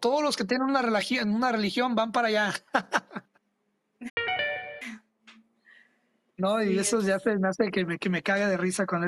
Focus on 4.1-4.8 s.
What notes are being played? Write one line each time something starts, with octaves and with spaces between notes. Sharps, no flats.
A#4
F#5
D5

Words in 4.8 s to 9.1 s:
No, y eso ya se me hace que me, que me caga de risa cuando